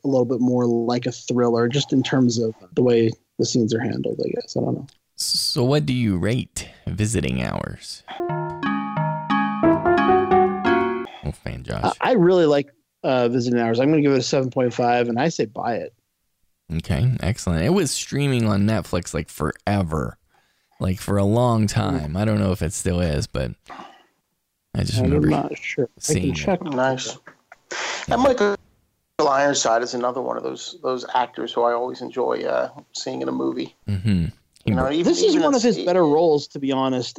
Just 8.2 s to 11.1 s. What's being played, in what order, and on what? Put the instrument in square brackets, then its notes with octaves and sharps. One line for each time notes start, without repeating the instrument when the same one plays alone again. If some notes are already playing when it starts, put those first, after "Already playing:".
Already playing: [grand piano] F4
[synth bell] D#3
G#3 C#4
D#3
G#3 C#4
[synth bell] D#3 [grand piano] E4
[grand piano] F4
[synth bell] G#3 C#4
[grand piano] F#4
[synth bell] G3 [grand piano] F#4
[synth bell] A#3 C#4 F#4 [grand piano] F4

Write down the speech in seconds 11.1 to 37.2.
Wolfman Josh? I, I really like uh, visiting hours. I'm going to give it a seven point five, and I say buy it. Okay, excellent. It was streaming on Netflix like forever, like for a long time. I don't know if it still is, but I just I'm remember. not sure. I seeing can it. check. Nice. And Michael Ironside is another one of those those actors who I always enjoy uh, seeing in a movie. hmm You know, even, this is one of his s- better roles to be honest.